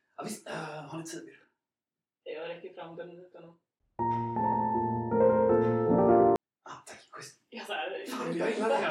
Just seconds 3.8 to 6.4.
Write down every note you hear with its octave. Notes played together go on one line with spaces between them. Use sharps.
A#2 A#5
A3 C4 A5 A#5
A5
A#2
A3 C4 A#4
C5
A#4
A#2 A4
F3 A#3 D4 A4
G4
F4
G4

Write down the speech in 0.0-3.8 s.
Ja, visst, eh, har ni tid? Jag räcker fram den utan att...